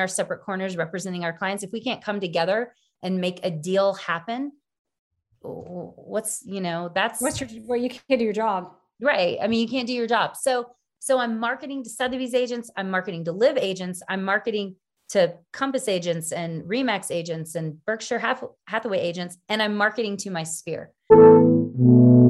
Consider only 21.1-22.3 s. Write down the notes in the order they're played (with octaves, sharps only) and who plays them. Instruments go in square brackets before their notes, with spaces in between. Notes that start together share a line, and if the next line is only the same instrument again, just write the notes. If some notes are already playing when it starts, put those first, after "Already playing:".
Already playing: [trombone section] A2 E3 B3 A4
B2 A3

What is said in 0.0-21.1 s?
our separate corners representing our clients, if we can't come together and make a deal happen, what's, you know, that's what's your well, you can't do your job. Right. I mean, you can't do your job. So so I'm marketing to Sotheby's agents, I'm marketing to LIV agents, I'm marketing to Compass agents and Remax agents and Berkshire Hathaway agents, and I'm marketing to my sphere.